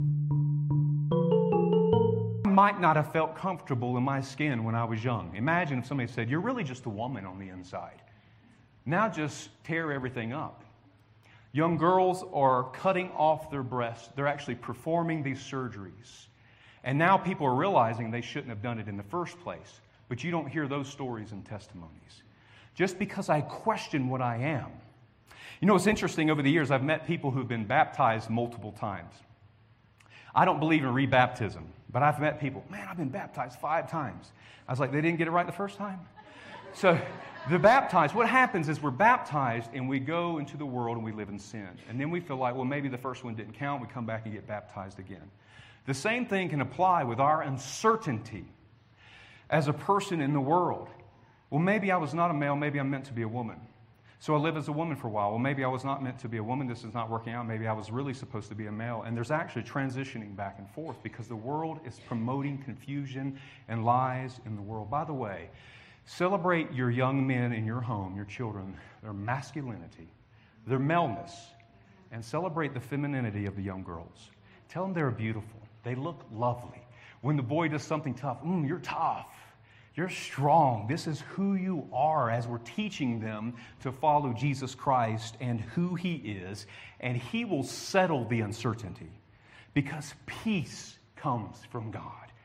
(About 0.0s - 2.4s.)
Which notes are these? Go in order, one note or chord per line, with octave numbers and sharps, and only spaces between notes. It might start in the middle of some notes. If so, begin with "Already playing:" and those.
Already playing: D3
D3
D3
F3 B4
A4
F3 G#4
A4
A2 A#4